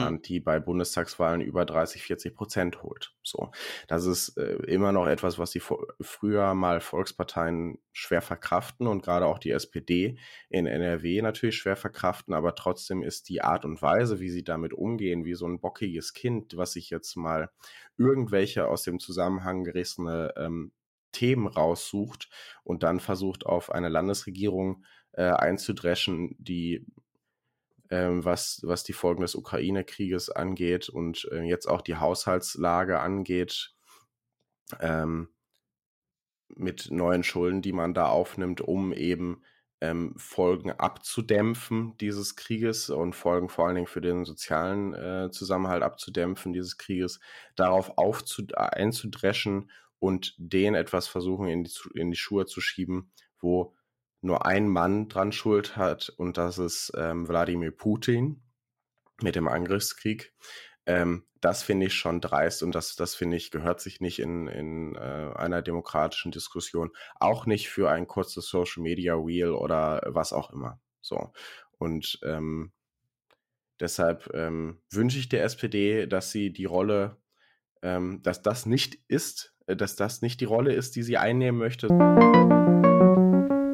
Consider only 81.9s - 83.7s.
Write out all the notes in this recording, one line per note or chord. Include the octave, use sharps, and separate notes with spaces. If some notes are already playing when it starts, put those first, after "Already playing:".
Already playing: F3
D4
A#3 C6
F3 B4 B5
D4
F3
A#3 C#5 C#6
F#3
F#3
C#4
C#4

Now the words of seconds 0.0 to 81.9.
Land, die bei Bundestagswahlen über 30, 40 Prozent holt. So, das ist äh, immer noch etwas, was die früher mal Volksparteien schwer verkraften und gerade auch die SPD in NRW natürlich schwer verkraften, aber trotzdem ist die Art und Weise, wie sie damit umgehen, wie so ein bockiges Kind, was sich jetzt mal irgendwelche aus dem Zusammenhang gerissene ähm, Themen raussucht und dann versucht auf eine Landesregierung äh, einzudreschen, die ähm, was, was die Folgen des Ukraine-Krieges angeht und äh, jetzt auch die Haushaltslage angeht, ähm, mit neuen Schulden, die man da aufnimmt, um eben ähm, Folgen abzudämpfen dieses Krieges und Folgen vor allen Dingen für den sozialen äh, Zusammenhalt abzudämpfen dieses Krieges, darauf einzudreschen und den etwas versuchen in die, in die Schuhe zu schieben, wo nur ein Mann dran schuld hat und das ist ähm, Wladimir Putin mit dem Angriffskrieg. Ähm, das finde ich schon dreist und das, das finde ich, gehört sich nicht in, in äh, einer demokratischen Diskussion. Auch nicht für ein kurzes Social Media Wheel oder was auch immer. So. Und ähm, deshalb ähm, wünsche ich der SPD, dass sie die Rolle, ähm, dass das nicht ist, dass das nicht die Rolle ist, die sie einnehmen möchte,